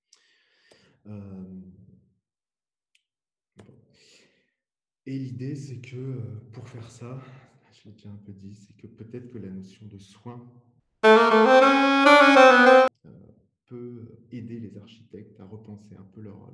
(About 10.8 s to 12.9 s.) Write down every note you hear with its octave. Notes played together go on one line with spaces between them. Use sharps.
A3
A#3
A3
C4
C#4
D4
C#4
C4
B3
C4